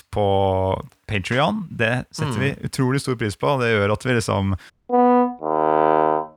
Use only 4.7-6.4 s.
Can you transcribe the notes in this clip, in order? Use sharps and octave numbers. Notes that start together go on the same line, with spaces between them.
B3
D#2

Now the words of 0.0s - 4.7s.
på Patrion. Det setter vi utrolig stor pris på, og det gjør at, vi liksom,